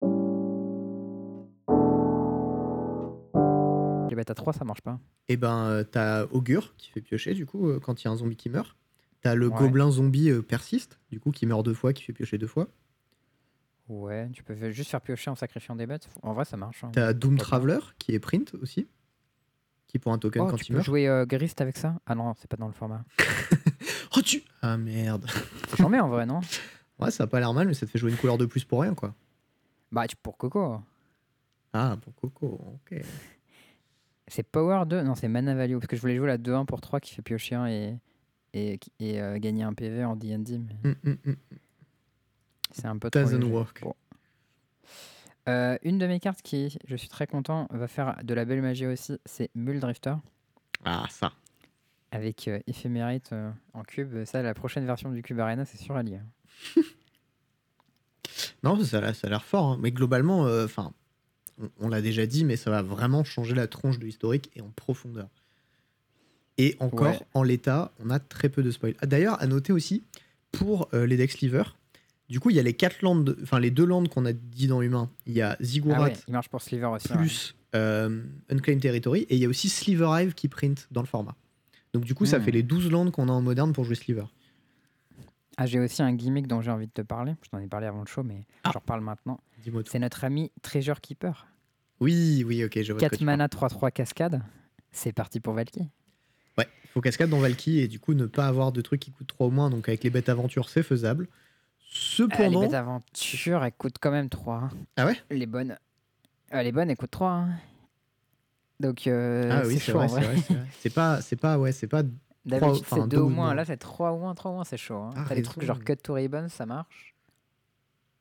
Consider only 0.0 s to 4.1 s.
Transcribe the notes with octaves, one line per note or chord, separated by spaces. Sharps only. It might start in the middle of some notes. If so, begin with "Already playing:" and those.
A2 G3 C#4
E2 B2 A3 D4
G1 G2 D3 G3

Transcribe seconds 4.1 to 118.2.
Les bêtes à 3, ça marche pas. Et ben, euh, t'as Augure qui fait piocher du coup euh, quand il y a un zombie qui meurt. T'as le Ouais. gobelin zombie persiste, du coup qui meurt deux fois, qui fait piocher deux fois. Ouais, tu peux juste faire piocher en sacrifiant des bêtes. En vrai, ça marche. hein. T'as Doom. Traveler qui est print aussi, qui pour un token Oh, quand tu il peux meurt. jouer euh, Grist avec ça? Ah non, c'est pas dans le format. Oh tu Ah merde. J'en mets en vrai, non? Ouais, ça a pas l'air mal, mais ça te fait jouer une couleur de plus pour rien quoi. Bah, tu, pour Coco. Ah, pour Coco, ok. C'est Power 2 Non, c'est Mana Value. Parce que je voulais jouer la 2-1 pour 3 qui fait piocher un et, et, et, euh, gagner un PV en DD, mais Hum, hum, hum. c'est un peu trop. Doesn't léger. work. Bon. Euh, une de mes cartes qui, je suis très content, va faire de la belle magie aussi, c'est Muldrifter. Ah, ça. Avec euh, éphémérite euh, en cube. Ça, la prochaine version du Cube Arena, c'est sûr à lire. Non, ça a l'air- ça a l'air fort, hein. mais globalement, euh, enfin, on, on l'a déjà dit, mais ça va vraiment changer la tronche de l'historique et en profondeur. Et encore, Ouais. en l'état, on a très peu de spoil. Ah, D'ailleurs, à noter aussi, pour les decks Sliver, du coup, il y a les quatre landes, de- enfin les deux landes qu'on a dit dans Humain. Il y a Ziggurat Ah ouais, il marche pour Sliver aussi. ouais. plus euh, Unclaimed Territory, et il y a aussi Sliver Hive qui print dans le format. Donc du coup, ça Hmm. fait les 12 landes qu'on a en moderne pour jouer Sliver. Ah, j'ai aussi un gimmick dont j'ai envie de te parler. Je t'en ai parlé avant le show, mais Ah. j'en reparle maintenant. C'est notre ami Treasure Keeper. Oui, oui, ok, je vois de quoi 4 tu parles. mana 3-3 cascade. C'est parti pour Valky. Ouais, faut cascade dans Valky et du coup ne pas avoir de trucs qui coûtent 3 ou moins. Donc avec les bêtes aventures, c'est faisable. Les Cependant. bêtes aventures, elles coûtent quand même 3. Ah ouais? Les bonnes, ah, les bonnes, elles coûtent 3. hein. Donc, euh, Ah oui, c'est vrai, c'est pas, c'est pas, ouais, c'est pas. D'habitude, c'est 2 deux ou moins. Là, c'est 3 ou moins. 3 ou moins, c'est chaud. Hein. Ah, T'as des trucs genre Cut to Ribbon, ça marche?